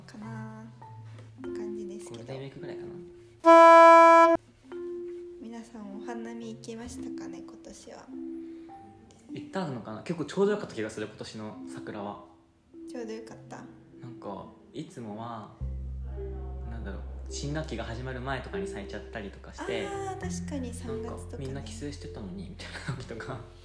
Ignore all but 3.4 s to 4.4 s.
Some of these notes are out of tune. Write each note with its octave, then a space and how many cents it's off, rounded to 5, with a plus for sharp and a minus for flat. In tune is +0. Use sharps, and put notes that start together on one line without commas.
E4 +15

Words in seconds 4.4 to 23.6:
皆さんお花見行きましたかね？今年は。行ったのかな？結構ちょうどよかった気がする今年の桜は。ちょうどよかった。なんかいつもは 新学期が始まる前とかに咲いちゃったりとかしてあー確かに3なんか月とか、みんなね帰省してたのにみたいな時とか。